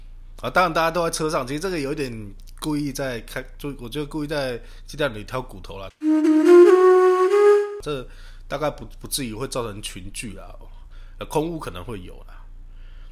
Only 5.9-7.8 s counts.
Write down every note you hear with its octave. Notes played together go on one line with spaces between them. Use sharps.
D#4
F4
D#4
F4
G#4
F#4
G#4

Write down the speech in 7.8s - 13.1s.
这大概不不至于会造成群聚啊，空屋可能会有啦。